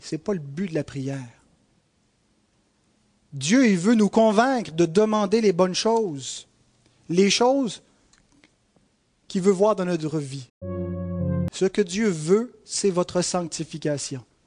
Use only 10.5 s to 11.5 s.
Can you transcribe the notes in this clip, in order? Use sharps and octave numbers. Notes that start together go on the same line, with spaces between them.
F#2 F3 C#5
F#2 C#3 F3 C5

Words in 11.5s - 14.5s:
Ce que Dieu veut, c'est votre sanctification.